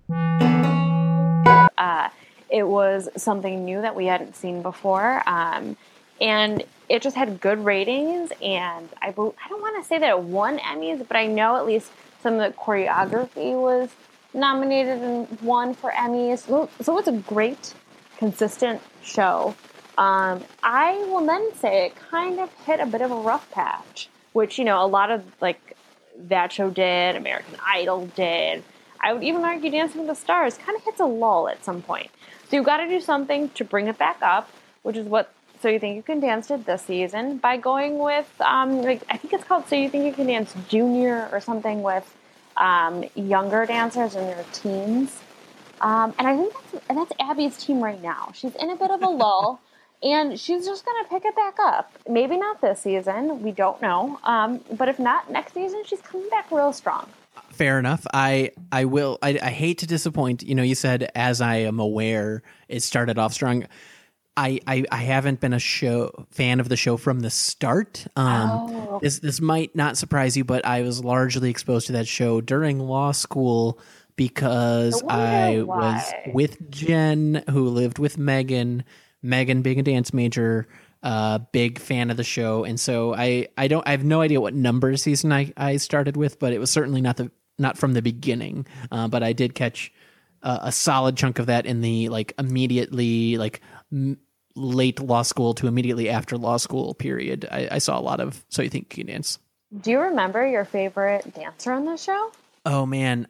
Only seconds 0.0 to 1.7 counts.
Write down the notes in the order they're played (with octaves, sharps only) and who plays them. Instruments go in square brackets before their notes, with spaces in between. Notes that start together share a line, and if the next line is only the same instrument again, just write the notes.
[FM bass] E3
[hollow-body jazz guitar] D3 B3
C#4
[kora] B4 [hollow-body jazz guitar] C#5 F#5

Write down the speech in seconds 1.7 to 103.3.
Uh, it was something new that we hadn't seen before. Um, and it just had good ratings. And I, I don't want to say that it won Emmys, but I know at least some of the choreography was nominated and won for Emmys. So, it's a great, consistent show. Um, I will then say it kind of hit a bit of a rough patch, which you know a lot of like that show did, American Idol did. I would even argue Dancing with the Stars kind of hits a lull at some point. So you've got to do something to bring it back up, which is what So You Think You Can Dance did this season by going with, um, like I think it's called So You Think You Can Dance Junior or something with um, younger dancers in their teens. Um, and I think that's, and that's Abby's team right now. She's in a bit of a lull. And she's just going to pick it back up. Maybe not this season. We don't know. Um, but if not next season, she's coming back real strong. Fair enough. I I will. I, I hate to disappoint. You know, you said as I am aware, it started off strong. I, I, I haven't been a show fan of the show from the start. Um, Oh. This this might not surprise you, but I was largely exposed to that show during law school because I I was with Jen, who lived with Megan. Megan being a dance major, uh, big fan of the show, and so I I don't I have no idea what number season I I started with, but it was certainly not the not from the beginning. Uh, but I did catch a solid chunk of that in the like immediately like m- late law school to immediately after law school period. I, I saw a lot of So You Think You Dance. Do you remember your favorite dancer on the show? Oh man.